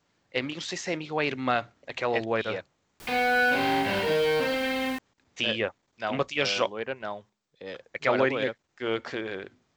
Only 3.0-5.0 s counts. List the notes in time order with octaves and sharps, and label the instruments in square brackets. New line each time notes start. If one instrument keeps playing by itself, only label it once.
[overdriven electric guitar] B3
C#4 G4
G#2 G3
D#4 A#4
C4